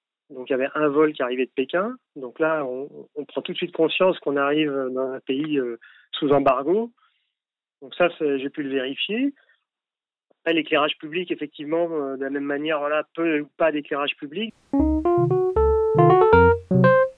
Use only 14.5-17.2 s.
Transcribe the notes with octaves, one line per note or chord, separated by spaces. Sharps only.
C#4
C#2 D#4
F4
C3 D#3
F#4
C#2 A4
C3 D#3 F4
F#4
A4
F2 A#4
C3 F#3
C5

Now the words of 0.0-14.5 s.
Donc il y avait un vol qui arrivait de Pékin. Donc là, on, prend tout de suite conscience qu'on arrive dans un pays sous embargo. Donc ça, j'ai pu le vérifier. L'éclairage public, effectivement, euh, de la même manière, voilà, peu ou pas d'éclairage public.